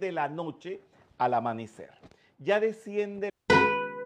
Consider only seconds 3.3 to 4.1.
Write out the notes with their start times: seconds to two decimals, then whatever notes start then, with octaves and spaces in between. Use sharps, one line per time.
3.50 B4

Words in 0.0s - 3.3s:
de la noche al amanecer. Ya desciende